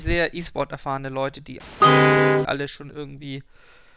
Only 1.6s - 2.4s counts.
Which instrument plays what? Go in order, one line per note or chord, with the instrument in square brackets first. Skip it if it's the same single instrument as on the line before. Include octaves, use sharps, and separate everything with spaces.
[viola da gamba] D3 C4 B4 [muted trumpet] G#3 [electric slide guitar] G4 D#5 [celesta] D#6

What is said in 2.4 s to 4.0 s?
alle schon irgendwie